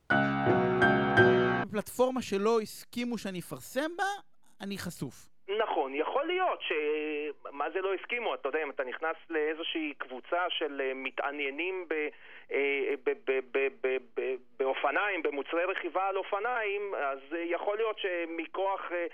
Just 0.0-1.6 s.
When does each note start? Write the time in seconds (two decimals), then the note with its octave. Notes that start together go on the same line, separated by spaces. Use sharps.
0.10 C#2 F#6
0.46 B2 F#3
0.82 C#2 G6
1.17 B2 F#3 G6